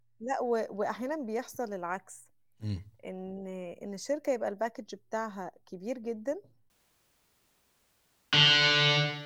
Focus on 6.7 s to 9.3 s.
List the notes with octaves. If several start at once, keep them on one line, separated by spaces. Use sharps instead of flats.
D3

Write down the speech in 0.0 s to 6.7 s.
لا واحيانا بيحصل العكس. م. ان إن الشركة يبقى ال package بتاعها كبير جدا